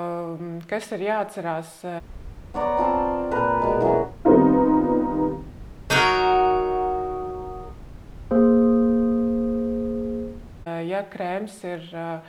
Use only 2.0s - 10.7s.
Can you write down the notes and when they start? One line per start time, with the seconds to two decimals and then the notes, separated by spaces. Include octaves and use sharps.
2.54 B3 C#5 D5 A#5
2.77 C4 F4 A5 C6
3.31 A#2 A#4 B4 G#5
3.60 B2 G#3 A#4
3.81 E3 F#3 A#3 C#4
4.25 D#3 G3 B3 C4 D#4 F4
5.90 F#3 D#4 F#4 A#4
8.31 A#3 G#4 C5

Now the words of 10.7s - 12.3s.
ja krēms ir